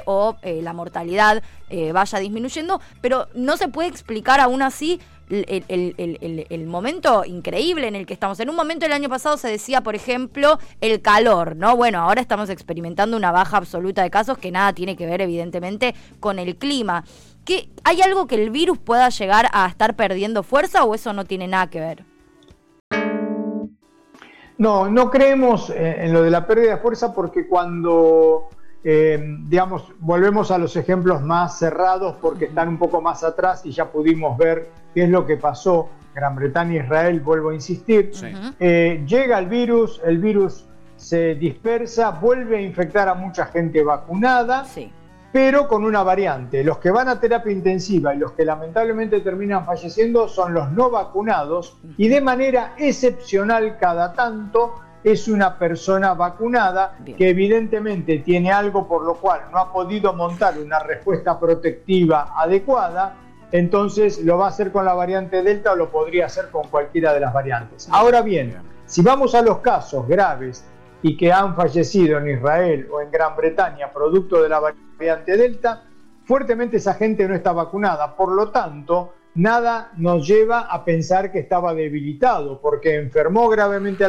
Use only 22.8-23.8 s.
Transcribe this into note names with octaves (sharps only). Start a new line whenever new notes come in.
G#3 A3 D4